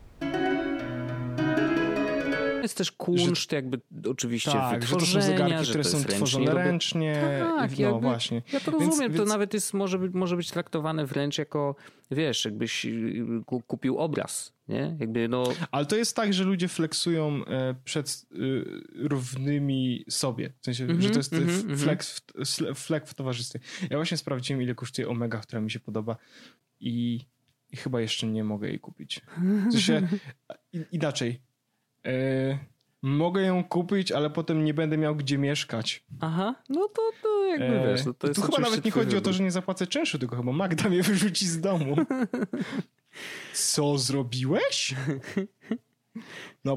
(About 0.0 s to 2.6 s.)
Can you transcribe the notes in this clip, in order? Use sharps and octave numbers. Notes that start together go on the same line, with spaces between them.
C#4 E4
F#4
C#4 E4
B2
B2
C#3 D#4 F#4
E4 G#4
G#3
G#4 B4
C#4 D#5
C#5
C#4 B4
A4 C#5